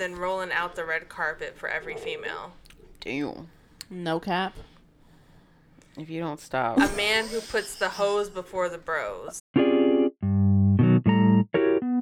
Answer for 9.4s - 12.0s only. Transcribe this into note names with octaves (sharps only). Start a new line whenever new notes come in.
C4 C#4 F4 G4 G#4 D5
G2
B2 D#3 F#3
A2 G3 A4 A#5
E4 F#4 G4 A#4 C#5
B3